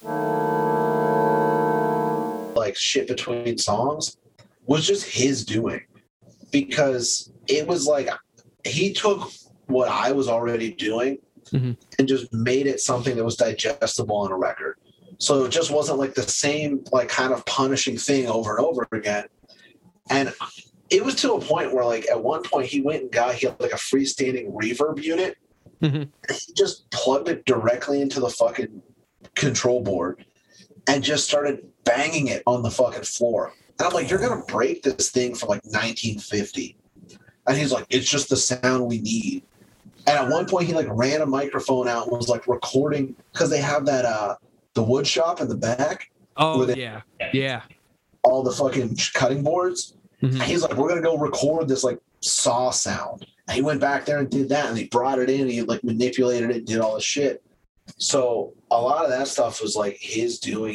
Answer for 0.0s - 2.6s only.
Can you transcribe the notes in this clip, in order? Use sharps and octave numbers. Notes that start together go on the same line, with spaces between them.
D#3 F#3 A3 A#3 E4 A4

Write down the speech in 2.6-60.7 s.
like shit between songs was just his doing because it was like he took what i was already doing Mhm. and just made it something that was digestible on a record so it just wasn't like the same like kind of punishing thing over and over again and it was to a point where like at one point he went and got he had like a freestanding reverb unit Mhm. he just plugged it directly into the fucking control board and just started banging it on the fucking floor. And I'm like, you're gonna break this thing from like 1950. And he's like, it's just the sound we need. And at one point, he like ran a microphone out and was like recording because they have that uh the wood shop in the back, oh they- yeah yeah all the fucking cutting boards. Mhm. And he's like, we're gonna go record this like saw sound. And he went back there and did that, and he brought it in. And he like manipulated it, and did all the shit. So a lot of that stuff was like his doing.